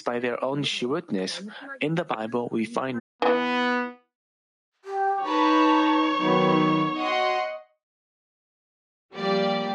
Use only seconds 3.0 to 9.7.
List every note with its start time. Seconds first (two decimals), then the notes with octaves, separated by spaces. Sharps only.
3.22 E3 B3
4.85 G4
5.24 D#4 B4 C#5 A5 A#5
6.18 D#3 F#3 B3
6.98 F#4 D#5 F#5 C6
9.13 F3 G3 A#3 G4 D5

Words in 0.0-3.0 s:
by their own shrewdness. In the Bible, we find